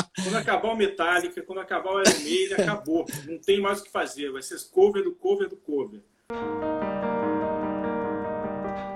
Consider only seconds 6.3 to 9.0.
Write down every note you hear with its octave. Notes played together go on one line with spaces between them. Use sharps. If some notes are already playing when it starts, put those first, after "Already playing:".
Already playing: A#3
G#2
D#4
G3
A#3
G#2
D#4
G3
A#3
G#2
D#4
G3
G4